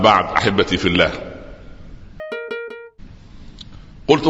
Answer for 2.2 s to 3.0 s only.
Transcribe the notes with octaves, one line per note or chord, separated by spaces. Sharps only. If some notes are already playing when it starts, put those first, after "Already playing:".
Already playing: D#5
A#4
A#4
A#4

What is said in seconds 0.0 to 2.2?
بعد أحبتي في الله.